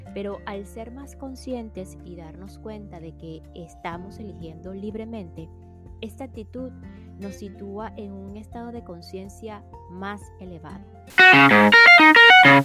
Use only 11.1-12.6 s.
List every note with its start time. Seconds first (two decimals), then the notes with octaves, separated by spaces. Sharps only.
11.19 F#4
11.33 C#3
11.51 G#2
11.73 A#4
11.87 F5
11.99 D#4
12.16 A#4
12.30 F#5
12.45 C#3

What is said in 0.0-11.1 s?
pero al ser más conscientes y darnos cuenta de que estamos eligiendo libremente, esta actitud nos sitúa en un estado de conciencia más elevado